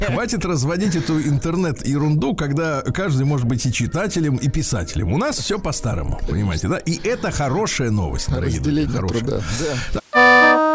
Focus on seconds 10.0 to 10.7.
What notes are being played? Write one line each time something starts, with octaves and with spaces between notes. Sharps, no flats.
B3 D5
D#4